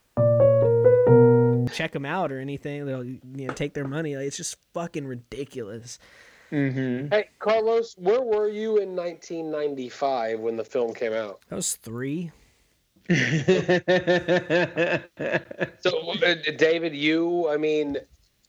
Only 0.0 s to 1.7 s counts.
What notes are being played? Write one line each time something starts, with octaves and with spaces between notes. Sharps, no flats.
A#2 D5
C#5
A#4
B4
B2 A#4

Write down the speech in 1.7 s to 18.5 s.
check him out or anything. They'll you know take their money. Like, it's just fucking ridiculous. Hey, Carlos, where were you in 1995 when the film came out? That was three. so, uh, David, you, I mean,